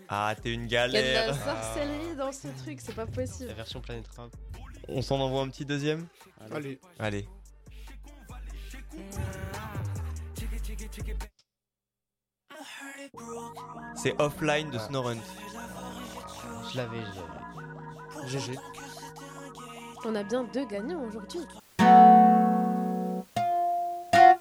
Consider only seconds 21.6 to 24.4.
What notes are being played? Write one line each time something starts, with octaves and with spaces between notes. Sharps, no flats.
F#3 A3 B3
F4
F4 F#4 F5